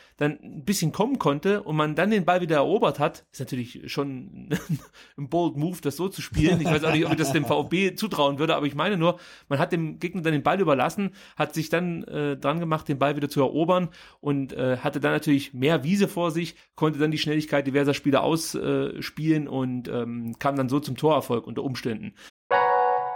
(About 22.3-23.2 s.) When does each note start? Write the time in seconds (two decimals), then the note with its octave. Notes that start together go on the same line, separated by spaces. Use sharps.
22.51 B4 C#5 F#5 G#5 A#5 B5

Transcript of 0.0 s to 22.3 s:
dann ein bisschen kommen konnte und man dann den Ball wieder erobert hat, ist natürlich schon ein bold Move, das so zu spielen. Ich weiß auch nicht, ob ich das dem VfB zutrauen würde, aber ich meine nur, man hat dem Gegner dann den Ball überlassen, hat sich dann äh, dran gemacht, den Ball wieder zu erobern und äh, hatte dann natürlich mehr Wiese vor sich, konnte dann die Schnelligkeit diverser Spieler ausspielen und ähm, kam dann so zum Torerfolg unter Umständen.